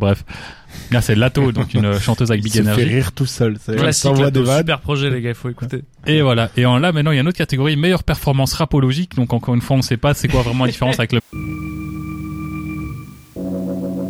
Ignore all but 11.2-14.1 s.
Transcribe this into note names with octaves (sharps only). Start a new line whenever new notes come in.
D2 G2 B2 D#3 D6
F#2 C3 F#3 B3 C#4 E4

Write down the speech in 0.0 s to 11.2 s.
Bref, là c'est Lato, donc une chanteuse avec Il Big se fait Energy. rire tout seul. C'est Classique, s'envoie là, des vannes. super projet les gars, il faut écouter. Et voilà. Et en là, maintenant, il y a une autre catégorie, meilleure performance rapologique. Donc, encore une fois, on ne sait pas c'est quoi vraiment la différence avec le